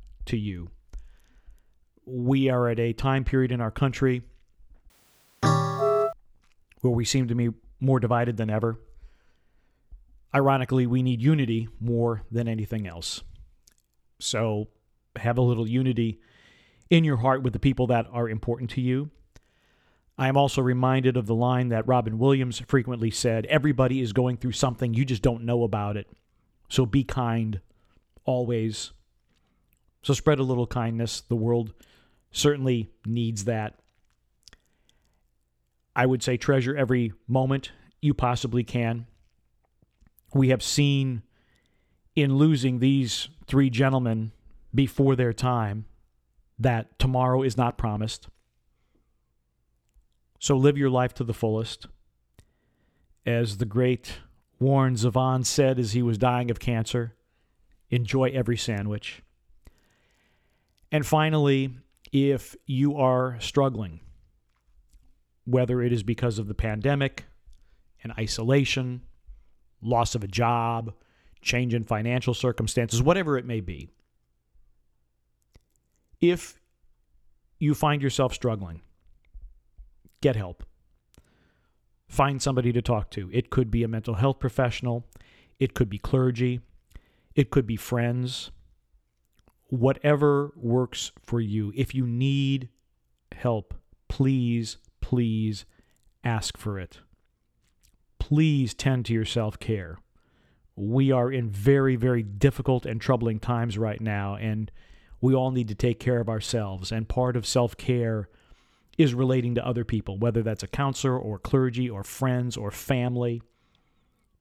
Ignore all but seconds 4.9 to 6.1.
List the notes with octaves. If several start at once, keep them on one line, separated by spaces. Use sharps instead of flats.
A#2 D#3 G3 C#4
G#4 E5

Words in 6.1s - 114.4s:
where we seem to be more divided than ever. Ironically, we need unity more than anything else. So have a little unity in your heart with the people that are important to you. I am also reminded of the line that Robin Williams frequently said everybody is going through something, you just don't know about it. So be kind always. So spread a little kindness. The world certainly needs that. I would say treasure every moment you possibly can. We have seen in losing these three gentlemen before their time that tomorrow is not promised. So live your life to the fullest. As the great Warren Zevon said as he was dying of cancer, enjoy every sandwich. And finally, if you are struggling, whether it is because of the pandemic and isolation, loss of a job, change in financial circumstances, whatever it may be, if you find yourself struggling, get help. Find somebody to talk to. It could be a mental health professional, it could be clergy, it could be friends whatever works for you. If you need help, please, please ask for it. Please tend to your self care. We are in very, very difficult and troubling times right now, and we all need to take care of ourselves. And part of self care is relating to other people, whether that's a counselor or clergy or friends or family.